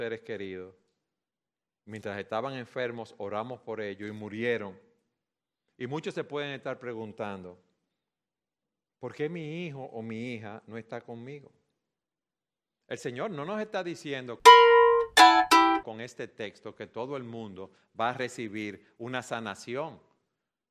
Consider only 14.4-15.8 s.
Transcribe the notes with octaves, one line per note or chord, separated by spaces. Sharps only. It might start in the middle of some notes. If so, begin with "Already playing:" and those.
A#4 B5 C6
E4 F#5 G#5 A5
E4 G4